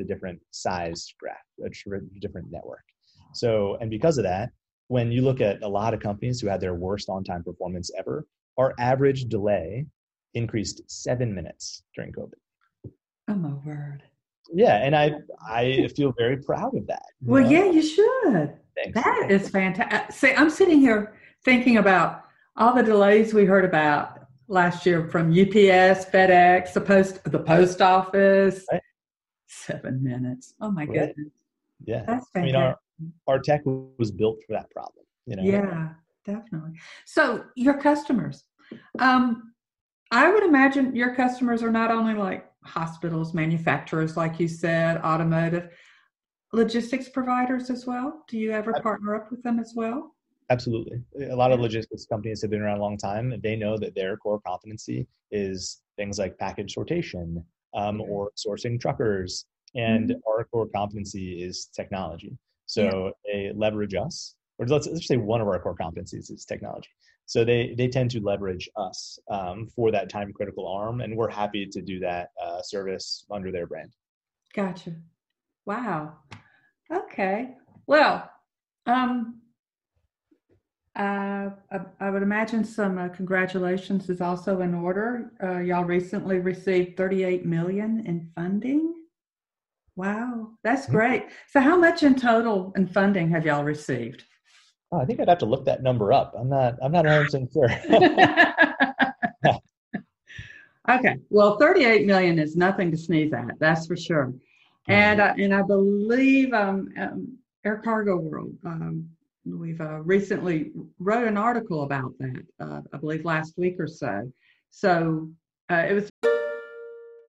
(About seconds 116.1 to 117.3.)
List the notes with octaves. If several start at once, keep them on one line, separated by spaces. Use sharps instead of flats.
A#4 D5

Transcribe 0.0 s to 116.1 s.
different size graph a different network so and because of that when you look at a lot of companies who had their worst on-time performance ever our average delay increased seven minutes during covid oh my word yeah and i i feel very proud of that well know? yeah you should Thanks. That is fantastic. Uh, see, I'm sitting here thinking about all the delays we heard about last year from UPS, FedEx, the post, the post office. Right. Seven minutes. Oh my right. goodness. Yeah, that's fantastic. I mean, our our tech was built for that problem. You know. Yeah, definitely. So your customers, um, I would imagine your customers are not only like hospitals, manufacturers, like you said, automotive logistics providers as well? Do you ever partner up with them as well? Absolutely. A lot of logistics companies have been around a long time. And they know that their core competency is things like package sortation um, or sourcing truckers. And mm-hmm. our core competency is technology. So yeah. they leverage us or let's, let's say one of our core competencies is technology. So they they tend to leverage us um, for that time critical arm, and we're happy to do that uh, service under their brand. Gotcha. Wow. Okay. Well, um, uh, I, I, would imagine some uh, congratulations is also in order. Uh, y'all recently received 38 million in funding. Wow, that's mm-hmm. great. So, how much in total in funding have y'all received? Oh, I think I'd have to look that number up. I'm not. I'm not 100 percent sure. okay. Well, 38 million is nothing to sneeze at. That's for sure. And uh, and I believe um, um, Air Cargo World. Um, we've uh, recently wrote an article about that. Uh, I believe last week or so. So uh, it was